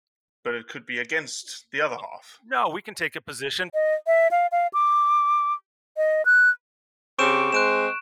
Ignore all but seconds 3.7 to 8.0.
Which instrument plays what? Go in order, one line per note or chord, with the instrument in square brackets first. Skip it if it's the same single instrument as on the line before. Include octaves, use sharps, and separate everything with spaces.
[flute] D#5
E5
F5
F5
D6
D#5
F#6
[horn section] C#3 C4 G4 [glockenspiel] C#6 D7 E7
[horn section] G#3 C4 C5 [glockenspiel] F#6 D7 E7